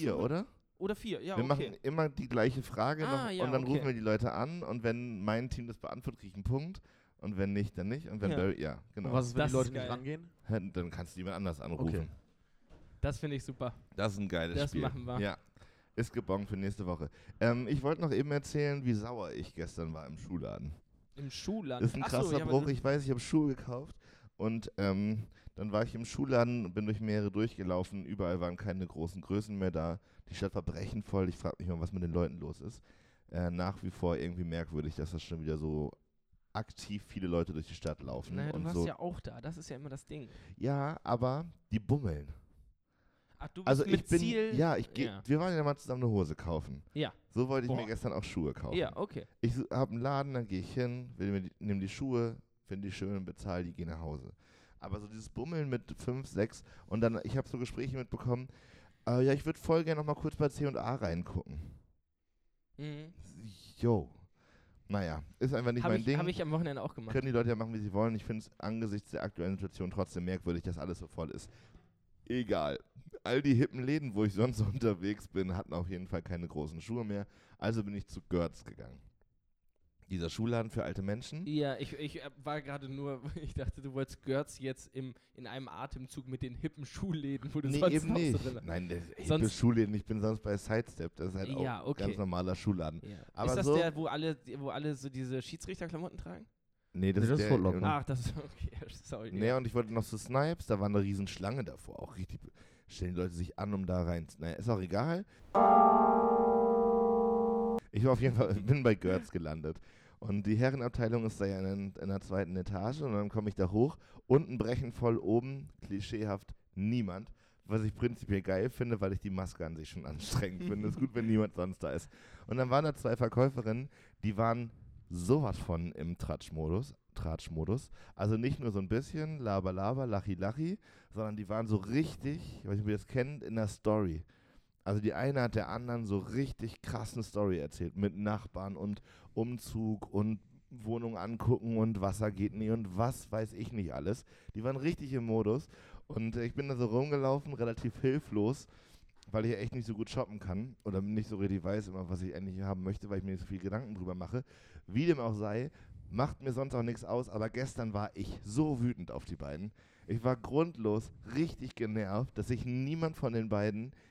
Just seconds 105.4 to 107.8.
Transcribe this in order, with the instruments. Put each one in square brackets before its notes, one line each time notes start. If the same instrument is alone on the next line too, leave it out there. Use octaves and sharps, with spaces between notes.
[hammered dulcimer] G3 A3 A#3 G#4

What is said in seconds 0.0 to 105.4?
vier, oder? Oder vier, ja, wir okay. machen immer die gleiche Frage Ah, noch, ja, und dann okay. rufen wir die Leute an und wenn mein Team das beantwortet, kriege ich einen Punkt und wenn nicht, dann nicht und wenn Ja. Barry, ja, genau. Und was ist, wenn Das die Leute nicht rangehen? Dann kannst du jemand anders anrufen. Okay. Das finde ich super. Das ist ein geiles Das Spiel. machen wir. Ja. Ist gebongt für nächste Woche. Ähm, ich wollte noch eben erzählen, wie sauer ich gestern war im Schuhladen. Im Schuhladen. Das ist ein Ach so, krasser ja, Bruch. das- Ich weiß, ich habe Schuhe gekauft und ähm, dann war ich im Schuhladen und bin durch mehrere durchgelaufen. Überall waren keine großen Größen mehr da. Die Stadt war brechend voll. Ich frage mich mal, was mit den Leuten los ist. Äh, nach wie vor irgendwie merkwürdig, dass das schon wieder so aktiv viele Leute durch die Stadt laufen. Naja, du und warst so. ja auch da. Das ist ja immer das Ding. ja, aber die bummeln. Ach, du bist Also mit ich bin, Ziel. ja, ich geh, Ja. wir waren ja mal zusammen eine Hose kaufen. Ja. So wollte ich mir Boah. gestern auch Schuhe kaufen. Ja, okay. Ich habe einen Laden, dann gehe ich hin, will mir die, nehme die Schuhe, finde die schön, bezahle die, gehe nach Hause. Aber so dieses Bummeln mit 5, 6 und dann, ich habe so Gespräche mitbekommen, äh, ja, ich würde voll gerne noch mal kurz bei C&A reingucken. Mhm. Jo. Naja, ist einfach nicht Habe mein ich, Ding. hab ich am Wochenende auch gemacht. Können die Leute ja machen, wie sie wollen. Ich finde es angesichts der aktuellen Situation trotzdem merkwürdig, dass alles so voll ist. Egal. All die hippen Läden, wo ich sonst unterwegs bin, hatten auf jeden Fall keine großen Schuhe mehr. Also bin ich zu Görz gegangen. Dieser Schuhladen für alte Menschen. Ja, ich, ich äh, war gerade nur, ich dachte, du wolltest Götz jetzt im, in einem Atemzug mit den hippen Schuhläden, wo du Nee, sonst eben so nicht. drin warst. Nein, das hippe Schuhläden. Ich bin sonst bei Sidestep. Das ist halt Ja, auch okay. ganz normaler Schuhladen. Ja. Aber ist das so- der, wo alle, wo alle so diese Schiedsrichterklamotten tragen? Nee, das, Nee, das ist ist der, Foot Locker. ähm, Ach, das ist okay. Sorry. Nee, und ich wollte noch zu Snipes, da war eine riesen Schlange davor. Auch richtig, stellen die Leute sich an, um da rein. Naja, ist auch egal.